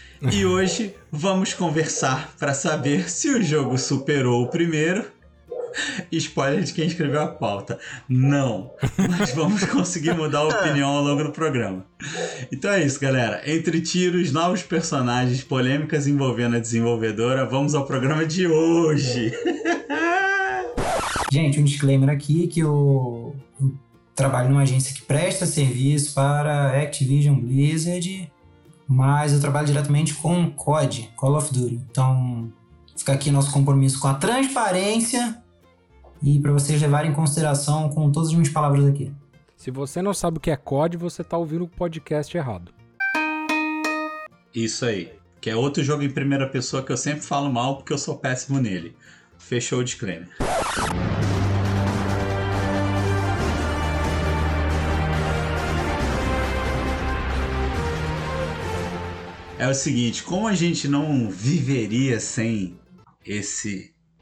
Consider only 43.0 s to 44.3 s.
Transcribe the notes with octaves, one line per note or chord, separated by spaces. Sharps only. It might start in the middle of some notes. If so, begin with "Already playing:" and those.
Already playing: G5
D#4
D#4
D#5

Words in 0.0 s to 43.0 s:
E hoje vamos conversar para saber se o jogo superou o primeiro. Spoiler de quem escreveu a pauta. Não, mas vamos conseguir mudar a opinião ao longo do programa. Então é isso, galera. Entre tiros, novos personagens, polêmicas envolvendo a desenvolvedora, vamos ao programa de hoje. Gente, um disclaimer aqui que eu, eu trabalho numa agência que presta serviço para Activision Blizzard, mas eu trabalho diretamente com COD, Call of Duty. Então, fica aqui nosso compromisso com a transparência e para vocês levarem em consideração com todas as minhas palavras aqui. Se você não sabe o que é COD, você tá ouvindo o podcast errado.